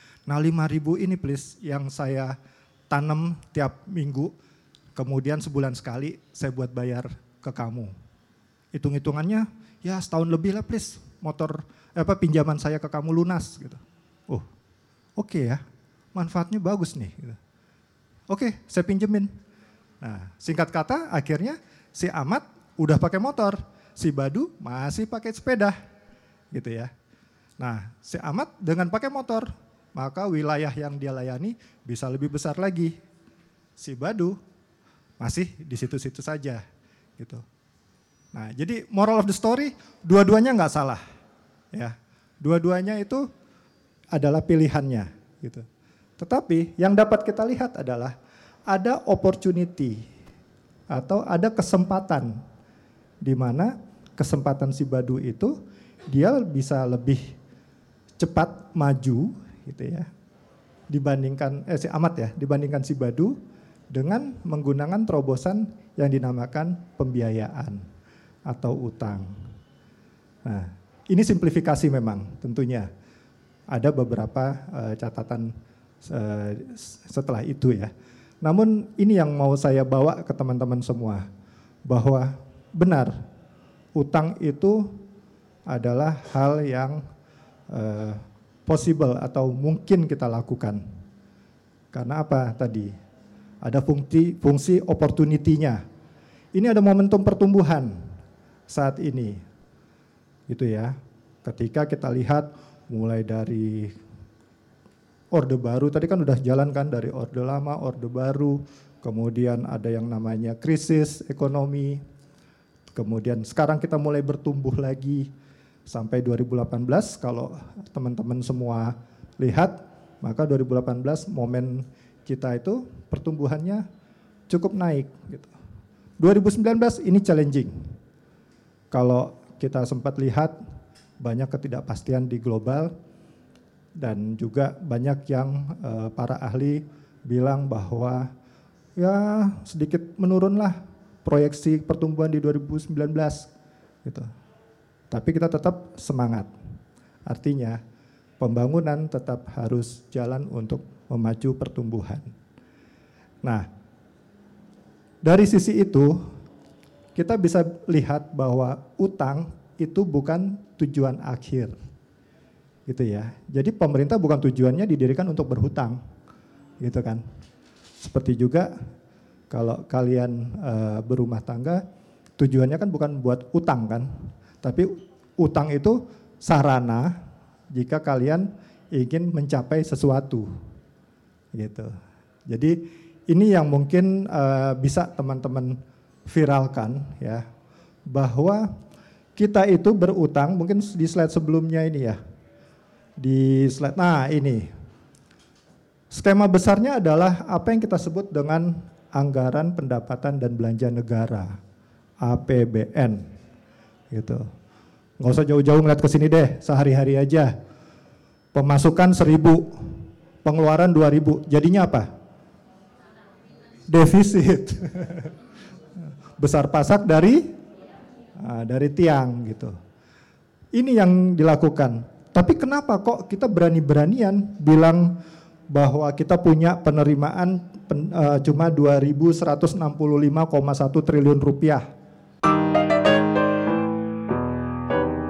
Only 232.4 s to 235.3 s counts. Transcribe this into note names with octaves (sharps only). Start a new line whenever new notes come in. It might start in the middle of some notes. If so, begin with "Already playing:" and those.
G2 D#3 D6 E6
D#5 F5
D5 E5
G#2 D#3 C#5 D#5
C5 D5
A2 E3
E2 B2
E2 C3 D#3 B4 C#5